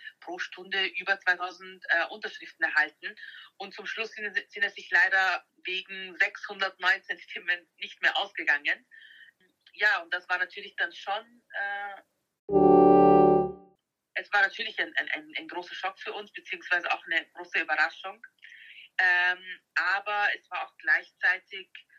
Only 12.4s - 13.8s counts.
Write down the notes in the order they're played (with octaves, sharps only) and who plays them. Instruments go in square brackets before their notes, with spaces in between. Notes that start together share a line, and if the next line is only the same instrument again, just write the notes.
[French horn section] D2 D3 F#3 D4 G4